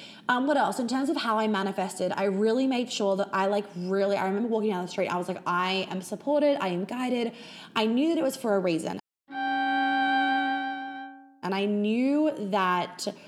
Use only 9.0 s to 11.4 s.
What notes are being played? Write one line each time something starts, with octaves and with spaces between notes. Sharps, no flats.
C#4 G5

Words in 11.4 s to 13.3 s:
And I knew that